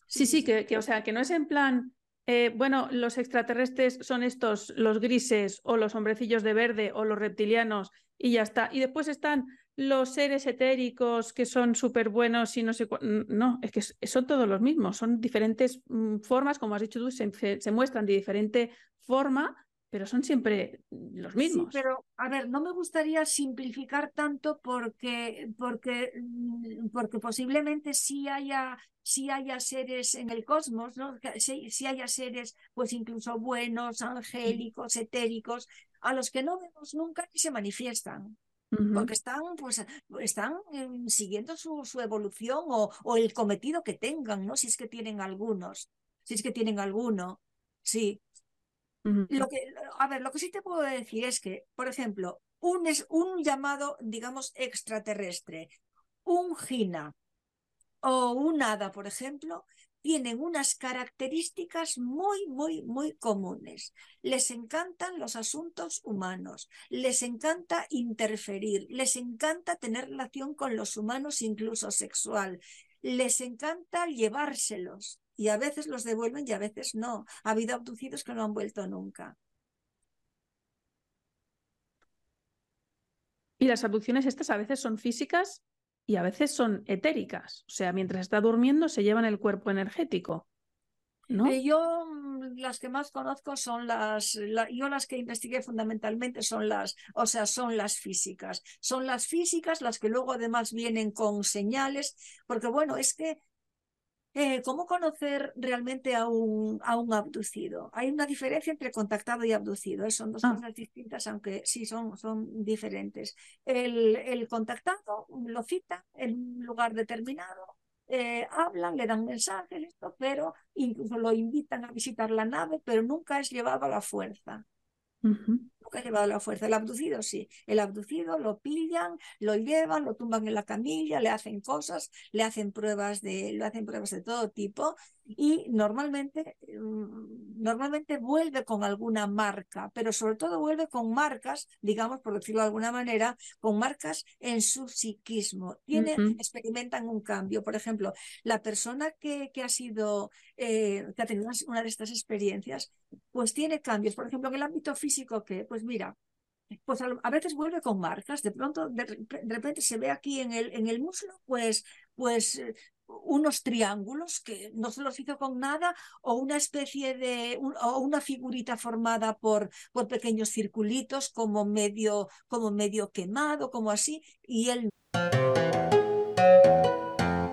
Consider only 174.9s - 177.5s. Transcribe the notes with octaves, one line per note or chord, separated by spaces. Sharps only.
F3
C3
E3
E2
G#4
F#3
E2
B4
F2